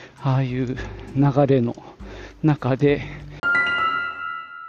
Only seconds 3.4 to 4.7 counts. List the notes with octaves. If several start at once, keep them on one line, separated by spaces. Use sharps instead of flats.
F6
B6
F7
E6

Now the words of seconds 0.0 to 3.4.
ああいう流れの中で、